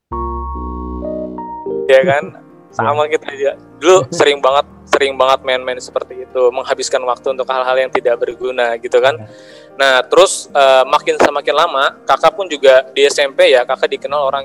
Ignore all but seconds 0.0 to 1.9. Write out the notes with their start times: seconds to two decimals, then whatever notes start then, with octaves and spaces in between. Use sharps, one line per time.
0.11 C2 A#2 A#5 C#6
0.55 B1
1.02 D5 D#5
1.38 A#5
1.66 G#1 G4 A#4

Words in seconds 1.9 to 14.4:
ya kan. Sama kita aja. Dulu sering banget sering banget main-main seperti itu. Menghabiskan waktu untuk hal-hal yang tidak berguna gitu kan. Iya. nah terus uh, makin semakin lama kakak pun juga di SMP ya kakak dikenal orang